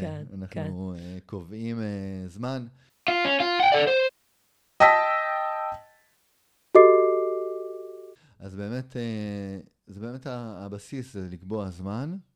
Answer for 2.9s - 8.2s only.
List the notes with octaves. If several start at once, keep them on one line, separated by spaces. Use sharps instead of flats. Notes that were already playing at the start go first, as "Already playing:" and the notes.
F4
C#4
F4
F#5 G5
A4 D5
C5
D#5 G5 A5 E6 B6
F#4 G4 A4 D#5 D6 C7